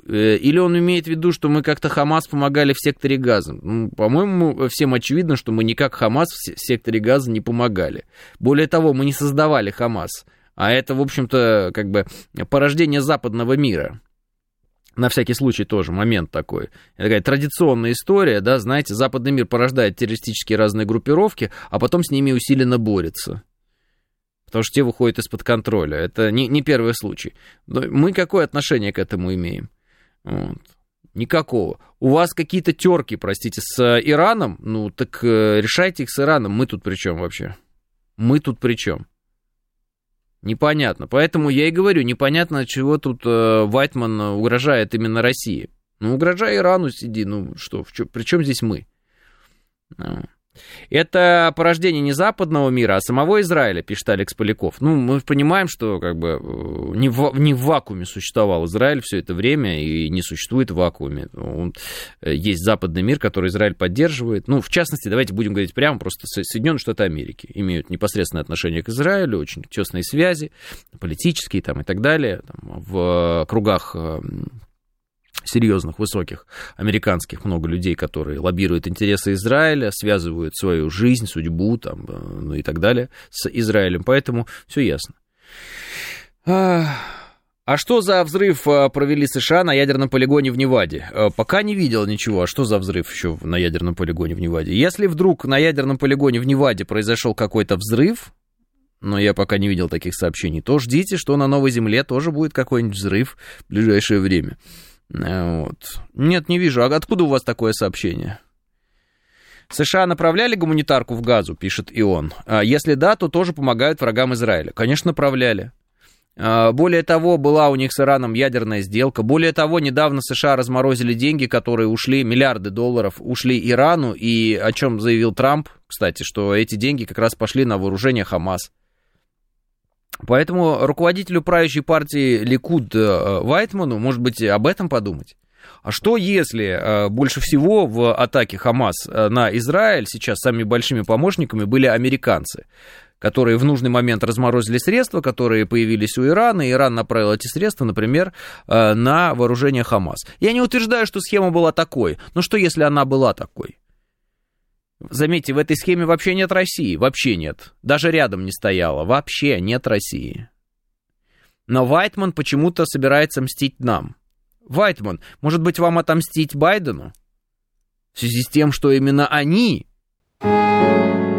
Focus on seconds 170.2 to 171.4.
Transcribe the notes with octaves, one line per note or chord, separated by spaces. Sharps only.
G#2 G#4
F#3 A3 C#4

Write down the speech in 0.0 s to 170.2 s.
Э, или он имеет в виду, что мы как-то Хамас помогали в секторе газа? Ну, по-моему, всем очевидно, что мы никак Хамас в секторе газа не помогали. Более того, мы не создавали Хамас. А это, в общем-то, как бы порождение западного мира. На всякий случай тоже момент такой. Это такая традиционная история, да, знаете, западный мир порождает террористические разные группировки, а потом с ними усиленно борется потому что те выходят из-под контроля. Это не, не первый случай. Но мы какое отношение к этому имеем? Вот. Никакого. У вас какие-то терки, простите, с Ираном? Ну, так э, решайте их с Ираном. Мы тут при чем вообще? Мы тут при чем? Непонятно. Поэтому я и говорю, непонятно, чего тут э, Вайтман угрожает именно России. Ну, угрожай Ирану, сиди. Ну, что, в чё, при чем здесь мы? Это порождение не западного мира, а самого Израиля, пишет Алекс Поляков. Ну, мы понимаем, что как бы э, не в, не в вакууме существовал Израиль все это время и не существует в вакууме. Он, э, есть западный мир, который Израиль поддерживает. Ну, в частности, давайте будем говорить прямо, просто Соединенные Штаты Америки имеют непосредственное отношение к Израилю, очень тесные связи, политические там и так далее, там, в кругах э, серьезных, высоких американских много людей, которые лоббируют интересы Израиля, связывают свою жизнь, судьбу там, э, ну и так далее с Израилем. Поэтому все ясно. А что за взрыв э, провели США на ядерном полигоне в Неваде? Э, пока не видел ничего. А что за взрыв еще на ядерном полигоне в Неваде? Если вдруг на ядерном полигоне в Неваде произошел какой-то взрыв, но я пока не видел таких сообщений, то ждите, что на Новой Земле тоже будет какой-нибудь взрыв в ближайшее время. Э, вот. Нет, не вижу. А откуда у вас такое сообщение? США направляли гуманитарку в Газу, пишет и он. А если да, то тоже помогают врагам Израиля. Конечно, направляли. А, более того, была у них с Ираном ядерная сделка. Более того, недавно США разморозили деньги, которые ушли, миллиарды долларов, ушли Ирану. И о чем заявил Трамп, кстати, что эти деньги как раз пошли на вооружение Хамас. Поэтому руководителю правящей партии Ликуд э, Вайтману, может быть, об этом подумать. А что если э, больше всего в атаке Хамас э, на Израиль сейчас самыми большими помощниками были американцы, которые в нужный момент разморозили средства, которые появились у Ирана, и Иран направил эти средства, например, на вооружение Хамас. Я не утверждаю, что схема была такой, но что если она была такой? Заметьте, в этой схеме вообще нет России, вообще нет. Даже рядом не стояло, вообще нет России. Но Вайтман почему-то собирается мстить нам. Вайтман, может быть, вам отомстить Байдену? В связи с тем, что именно они